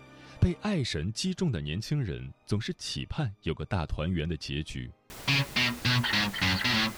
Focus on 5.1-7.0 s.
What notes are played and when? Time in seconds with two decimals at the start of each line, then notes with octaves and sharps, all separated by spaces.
5.29 C#3
5.57 B2
5.86 B2
6.13 G#2
6.42 F#2
6.65 B2
6.74 A2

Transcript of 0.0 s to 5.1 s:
被爱神击中的年轻人总是期盼有个大团圆的结局，